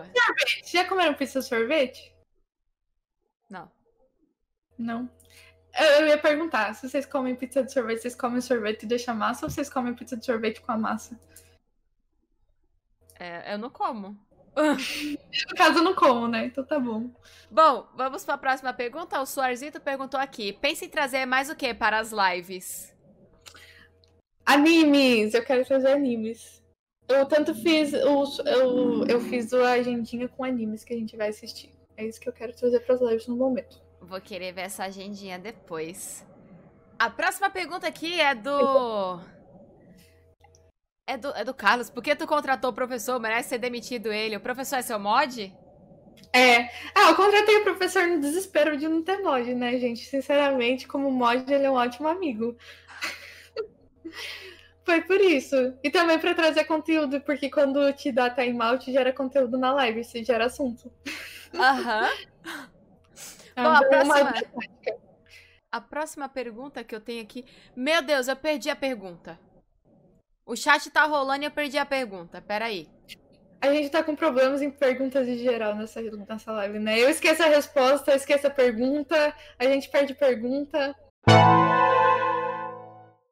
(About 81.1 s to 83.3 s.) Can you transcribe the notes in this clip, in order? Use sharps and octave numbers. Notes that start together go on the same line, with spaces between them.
A2 E3 B4 C5 F#5 A5